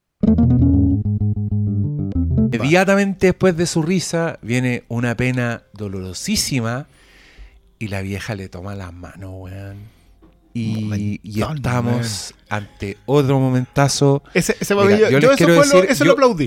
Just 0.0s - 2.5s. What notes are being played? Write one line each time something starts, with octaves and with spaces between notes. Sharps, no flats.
G#3
E2 A3
A#3
B2
B3
E2 C#4
G#2
G#2
G#2
G#2
G#2
G#2
G2
D3
G2
E2 C4
C3
A3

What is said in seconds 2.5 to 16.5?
inmediatamente después de su risa viene una pena dolorosísima. Y la vieja le toma las manos, weón. Y, estamos ante otro momentazo. ese, ese Mira, momento- yo, les eso, quiero fue lo, eso yo- lo aplaudí.